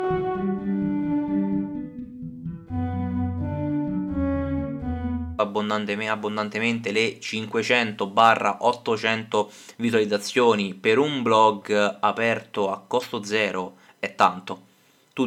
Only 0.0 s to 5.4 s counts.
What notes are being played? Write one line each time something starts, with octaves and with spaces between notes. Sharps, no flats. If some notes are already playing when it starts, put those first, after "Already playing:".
Already playing: F#4
E3
G3
G3 D4
E3
E3
G3
E3
B3
B3
E3
E3
F#2 B3
F#3
F#2
D3 D4
B3
F#3
E2 C#4
D3
A#3
E2 B3
A#3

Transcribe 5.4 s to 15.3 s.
abbondanteme- abbondantemente le 500-800 visualizzazioni per un blog aperto a costo zero è tanto. Tu